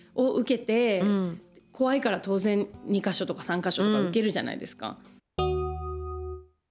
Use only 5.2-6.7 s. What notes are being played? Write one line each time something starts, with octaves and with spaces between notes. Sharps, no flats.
D#2 F#4 D#6